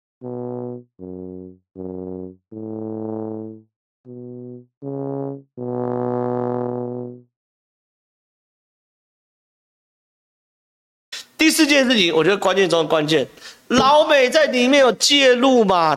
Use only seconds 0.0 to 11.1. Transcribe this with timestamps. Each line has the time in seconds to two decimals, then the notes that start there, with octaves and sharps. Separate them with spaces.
0.23 B2
0.99 F#2
1.76 F#2
2.52 A2
4.06 B2
4.82 C#3
5.59 B2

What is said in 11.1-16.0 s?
第四件事情，我觉得关键中的关键。老美在里面有介入嘛？